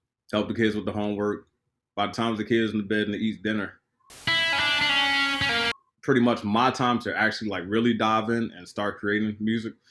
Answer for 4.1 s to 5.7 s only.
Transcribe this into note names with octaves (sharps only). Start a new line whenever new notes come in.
E4
C#4
D4
D4
C#4
C#4
A#3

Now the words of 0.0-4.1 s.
Help the kids with the homework. By the time the kids in the bed and they eat dinner,